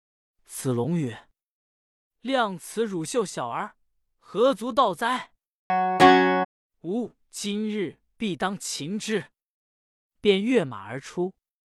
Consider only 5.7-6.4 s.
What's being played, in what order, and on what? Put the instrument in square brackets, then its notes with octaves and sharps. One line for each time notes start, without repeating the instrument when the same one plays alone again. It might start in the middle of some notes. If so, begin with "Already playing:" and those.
Already playing: [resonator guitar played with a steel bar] F#3 F#4
F#3 C#4 F#4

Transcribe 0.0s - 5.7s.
子龙曰：“量此乳臭小儿！”何足道哉？